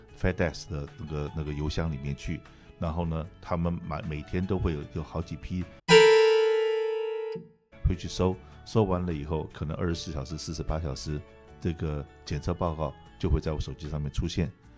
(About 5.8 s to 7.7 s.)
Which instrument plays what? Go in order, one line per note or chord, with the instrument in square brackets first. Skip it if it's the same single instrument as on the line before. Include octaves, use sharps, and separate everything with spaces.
[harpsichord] A4 A#4 G5 G#5 B5